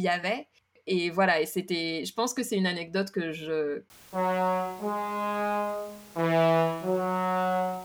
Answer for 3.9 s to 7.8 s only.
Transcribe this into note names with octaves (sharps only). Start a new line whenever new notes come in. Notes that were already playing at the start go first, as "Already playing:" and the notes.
F#3
G#3
E3
F#3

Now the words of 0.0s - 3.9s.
y avait et voilà et c'était je pense que c'est une anecdote que je